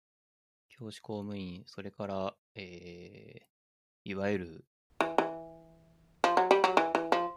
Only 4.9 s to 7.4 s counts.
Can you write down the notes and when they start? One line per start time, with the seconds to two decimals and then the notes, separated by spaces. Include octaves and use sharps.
5.00 E3
5.18 E3
6.24 F3
6.37 F#3
6.51 G3
6.64 F#3
6.77 E3
6.95 E3
7.12 F3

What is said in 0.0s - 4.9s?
教師、公務員、それから、えー、いわゆる、